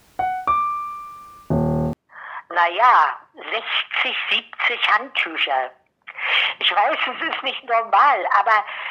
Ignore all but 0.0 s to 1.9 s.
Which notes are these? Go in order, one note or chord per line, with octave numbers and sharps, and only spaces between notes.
F#5
D6
D#1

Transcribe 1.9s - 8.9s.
naja, 60, 70 Handtücher. Ich weiß, es ist nicht normal, aber